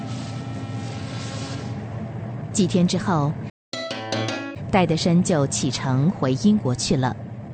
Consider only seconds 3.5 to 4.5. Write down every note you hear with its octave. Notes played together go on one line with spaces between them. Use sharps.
E5
A2
A2
C#4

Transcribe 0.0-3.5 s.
几天之后，